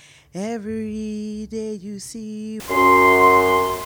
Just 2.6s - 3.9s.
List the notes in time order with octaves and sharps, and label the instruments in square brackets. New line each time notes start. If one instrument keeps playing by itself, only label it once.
[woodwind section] F#2 C6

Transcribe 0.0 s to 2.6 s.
Every day you see